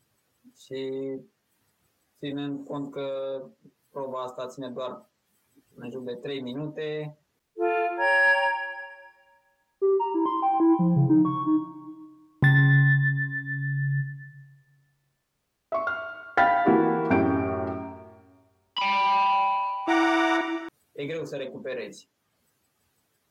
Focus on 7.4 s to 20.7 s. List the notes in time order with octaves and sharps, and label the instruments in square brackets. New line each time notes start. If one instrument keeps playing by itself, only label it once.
[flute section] F4 A4
C#5 G5 A#5 G#6
[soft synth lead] G4
A#5
E4
C6
G5
E4
F3
C#3
D#4
C#6
D#4
[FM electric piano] C#3 A6
[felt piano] E5 C#6
F6
F5 G5 B5 F6 A6 B6
E3 A#3 E4 F#4 G4
F#2 A2 G4 G6 D7
[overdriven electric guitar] G5 B5
[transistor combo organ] E4 [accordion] F#5 A#5 D6